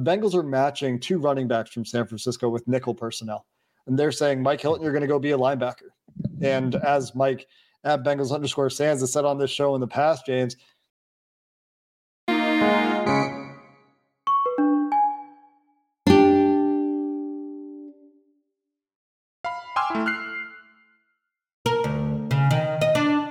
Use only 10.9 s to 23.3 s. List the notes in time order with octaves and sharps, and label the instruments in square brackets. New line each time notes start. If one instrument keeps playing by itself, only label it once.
[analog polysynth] A#3 D#4 [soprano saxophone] F4
[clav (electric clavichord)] G#3 F#5
[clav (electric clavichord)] C#3 G#3 [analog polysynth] B6 C#7 D7
[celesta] C#6
B4
D4
G#5
[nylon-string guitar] D4 G4
[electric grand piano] F5 B5
G5 G#5 C6 D6 E6 F6
A3 E4
F6 F#6 C7
[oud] A#4
D2
C#3
D#3
D#5
D4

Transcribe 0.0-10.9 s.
Bengals are matching two running backs from San Francisco with nickel personnel. And they're saying, Mike Hilton, you're going to go be a linebacker. And as Mike at Bengals underscore Sands has said on this show in the past, James,